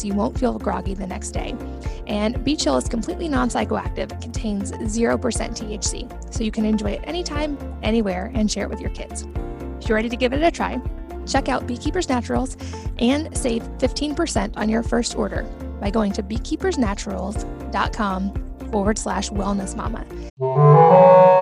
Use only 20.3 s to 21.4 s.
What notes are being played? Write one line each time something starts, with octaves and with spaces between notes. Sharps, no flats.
C3
D3
E3
F#3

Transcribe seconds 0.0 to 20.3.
You won't feel groggy the next day. And Bee Chill is completely non psychoactive, it contains 0% THC, so you can enjoy it anytime, anywhere, and share it with your kids. If you're ready to give it a try, check out Beekeepers Naturals and save 15% on your first order by going to beekeepersnaturals.com forward slash wellness mama.